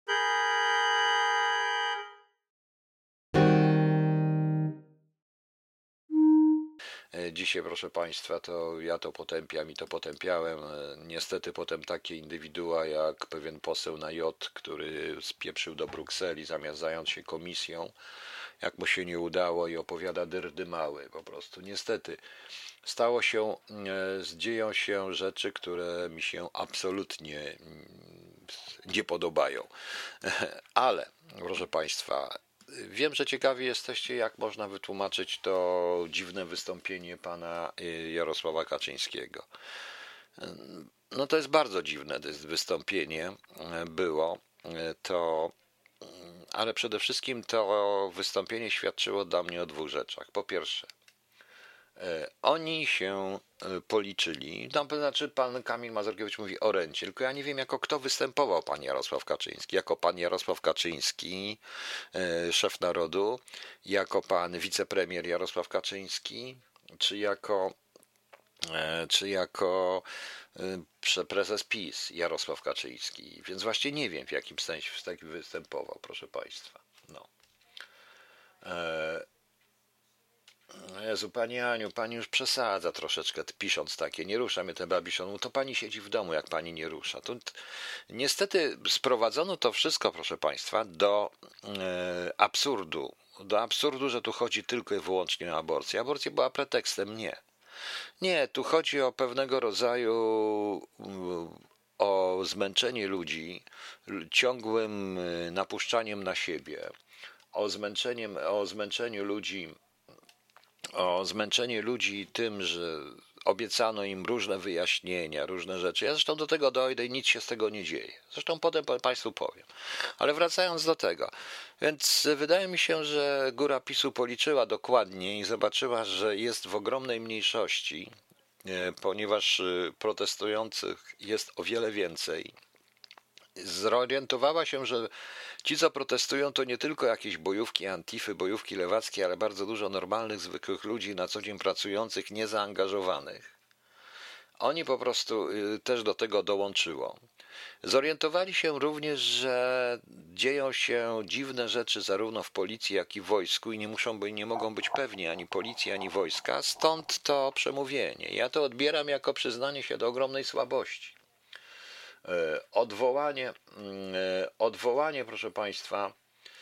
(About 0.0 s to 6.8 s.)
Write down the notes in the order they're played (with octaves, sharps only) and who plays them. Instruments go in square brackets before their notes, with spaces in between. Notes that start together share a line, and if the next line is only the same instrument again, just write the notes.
[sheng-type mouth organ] G#4 A#4 B5 G6
[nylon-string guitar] D#3 G3 C4 F#4
[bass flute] D#4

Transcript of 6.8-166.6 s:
E, Dzisiaj, proszę Państwa, to ja to potępiam i to potępiałem. E, Niestety potem takie indywidua jak pewien poseł na J, który spieprzył do Brukseli zamiast zająć się komisją, jak mu się nie udało i opowiada dyrdy mały po prostu. Niestety stało się, e, dzieją się rzeczy, które mi się absolutnie mm, nie podobają. Ale, proszę Państwa, wiem, że ciekawi jesteście, jak można wytłumaczyć to dziwne wystąpienie pana y, Jarosława Kaczyńskiego. No to jest bardzo dziwne to jest wystąpienie e, było. E, To, mm, ale przede wszystkim to wystąpienie świadczyło dla mnie o dwóch rzeczach. Po pierwsze, Oni się e, policzyli, no, to znaczy pan Kamil Mazurkiewicz mówi o rencie, tylko ja nie wiem jako kto występował pan Jarosław Kaczyński, jako pan Jarosław Kaczyński, e, szef narodu, jako pan wicepremier Jarosław Kaczyński, czy jako e, czy jako e, prezes PiS Jarosław Kaczyński, więc właśnie nie wiem w jakim sensie taki występował, proszę państwa. No. E, Jezu, pani Aniu, pani już przesadza troszeczkę, pisząc takie, nie rusza mnie ten babiszon, no to pani siedzi w domu, jak pani nie rusza. To, niestety sprowadzono to wszystko, proszę państwa, do e, absurdu. Do absurdu, że tu chodzi tylko i wyłącznie o aborcję. Aborcja była pretekstem, nie. Nie, tu chodzi o pewnego rodzaju o zmęczenie ludzi ciągłym y, napuszczaniem na siebie, o, zmęczeniem, o zmęczeniu ludzi o zmęczenie ludzi tym, że obiecano im różne wyjaśnienia, różne rzeczy. Ja zresztą do tego dojdę i nic się z tego nie dzieje. Zresztą potem pa- Państwu powiem. Ale wracając do tego, więc wydaje mi się, że góra PiSu policzyła dokładnie i zobaczyła, że jest w ogromnej mniejszości, e, ponieważ e, protestujących jest o wiele więcej zorientowała się, że ci, co protestują, to nie tylko jakieś bojówki antify, bojówki lewackie, ale bardzo dużo normalnych, zwykłych ludzi na co dzień pracujących, niezaangażowanych. Oni po prostu y, też do tego dołączyło. Zorientowali się również, że dzieją się dziwne rzeczy zarówno w policji, jak i w wojsku i nie muszą być, nie mogą być pewni ani policji, ani wojska, stąd to przemówienie. Ja to odbieram jako przyznanie się do ogromnej słabości. E, Odwołanie, mm, e, odwołanie, proszę Państwa,